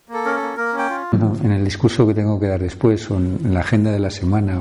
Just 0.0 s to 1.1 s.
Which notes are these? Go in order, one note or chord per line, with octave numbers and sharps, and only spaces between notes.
A#3
A4
C#4 A#4
A4
A#3
A#3 A#4
C#4
G5
F4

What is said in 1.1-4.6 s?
en el discurso que tengo que dar después o en, la agenda de la semana